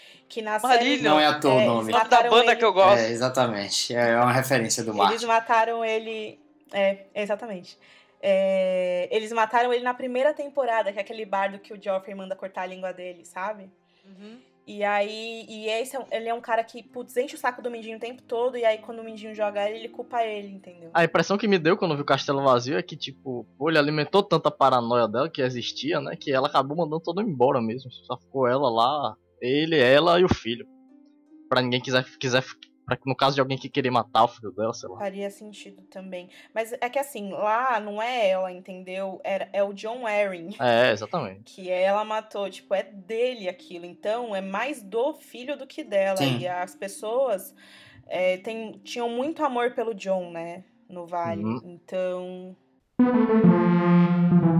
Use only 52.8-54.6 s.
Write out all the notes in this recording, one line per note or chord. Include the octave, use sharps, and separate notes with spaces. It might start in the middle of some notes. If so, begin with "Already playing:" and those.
B3
A3
A3
F3
F3
E3